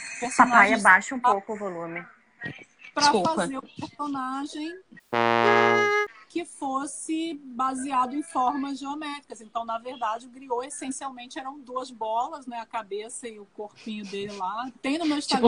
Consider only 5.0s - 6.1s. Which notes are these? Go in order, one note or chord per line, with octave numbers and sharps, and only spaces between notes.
A#2
G#4